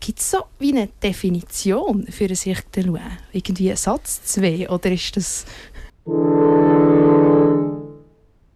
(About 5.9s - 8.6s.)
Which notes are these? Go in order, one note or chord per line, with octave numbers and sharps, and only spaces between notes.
D3 E3 G#3 A4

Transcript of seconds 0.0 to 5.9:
Gibt es so wie eine Definition für einen Cirque de Louis? Irgendwie ein Satz, zwei? Oder ist das